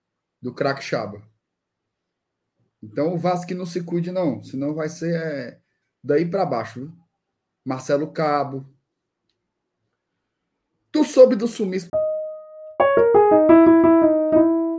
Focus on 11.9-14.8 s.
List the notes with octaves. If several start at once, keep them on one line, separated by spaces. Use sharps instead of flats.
D#5
C#5
A#4
G#4
D#4
E4
E4
E4
D#4
D#4
E4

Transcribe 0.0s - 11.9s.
do craque Chaba. Então o Vasco não se cuide, não. Senão vai ser é, daí para baixo, viu? Marcelo Cabo. Tu soube do sumiço